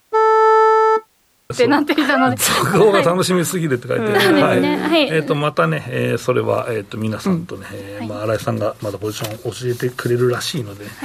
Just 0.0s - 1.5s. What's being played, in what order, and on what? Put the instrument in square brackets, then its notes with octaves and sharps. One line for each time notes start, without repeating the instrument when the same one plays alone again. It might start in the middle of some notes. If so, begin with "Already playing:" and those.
[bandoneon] A4